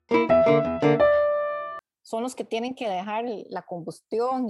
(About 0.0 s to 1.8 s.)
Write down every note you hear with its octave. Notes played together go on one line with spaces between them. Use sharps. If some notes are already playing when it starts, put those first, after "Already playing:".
A#3 E4
E2 E5
D3 A#3
E2
D3 A#3
D5